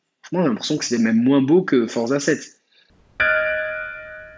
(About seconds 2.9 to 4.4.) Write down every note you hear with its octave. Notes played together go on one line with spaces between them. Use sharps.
D#5 F6 F#6 G#6 A6 D7